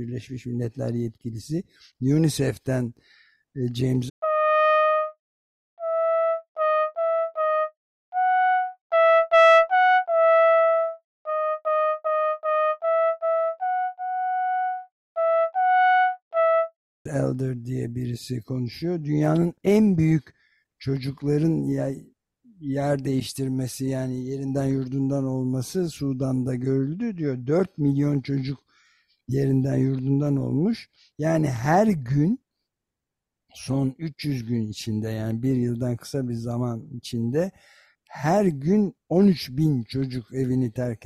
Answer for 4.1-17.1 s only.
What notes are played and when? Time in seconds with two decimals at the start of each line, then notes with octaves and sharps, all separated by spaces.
4.25 D#5
5.81 E5
6.58 D#5
6.97 E5
7.37 D#5
8.15 F#5
8.93 E5
9.32 E5
9.71 F#5
10.10 E5
11.27 D#5
11.66 D#5
12.05 D#5
12.44 D#5
12.83 E5
13.22 E5
13.61 F#5
14.00 F#5
15.17 E5
15.56 F#5
16.34 E5